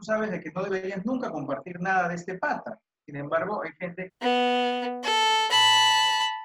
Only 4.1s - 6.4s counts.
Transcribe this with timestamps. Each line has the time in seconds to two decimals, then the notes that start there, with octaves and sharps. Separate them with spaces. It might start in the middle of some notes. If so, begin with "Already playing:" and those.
4.22 B3
5.04 A4
5.51 A5 B5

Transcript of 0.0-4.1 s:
sabes de que no deberías nunca compartir nada de este pata. Sin embargo, hay gente